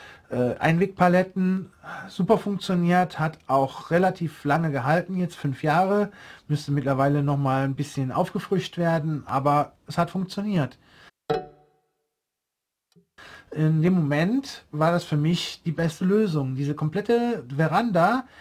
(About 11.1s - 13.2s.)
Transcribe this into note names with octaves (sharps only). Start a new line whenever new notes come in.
D3 F#4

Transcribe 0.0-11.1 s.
äh, Einwegpaletten. Super funktioniert, hat auch relativ lange gehalten, jetzt fünf Jahre. Müsste mittlerweile noch mal ein bisschen aufgefrischt werden, aber es hat funktioniert.